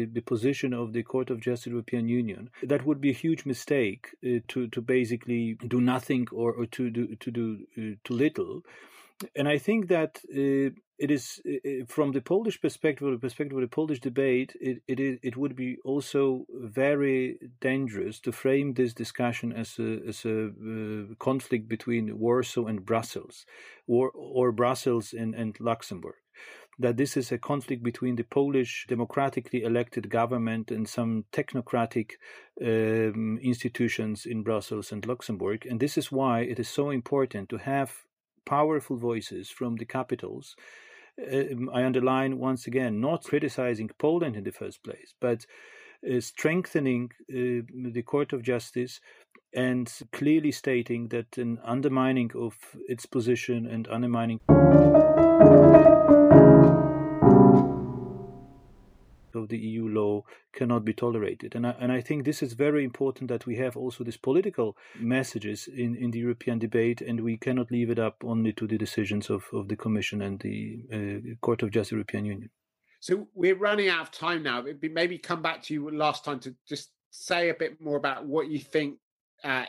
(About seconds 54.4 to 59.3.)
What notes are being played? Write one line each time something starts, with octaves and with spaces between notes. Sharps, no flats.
D#2 D3 F3 C#4 C#5
D4 D5
D#4 D#5
E4 E5
F2 D3 F3 G#3 D#4 D#5
D4 D5
E4 E5
D#4 D#5
D#4 D#5
D4 D5
D2 C#3 E3 D#4 D#5
C#2 B2 G3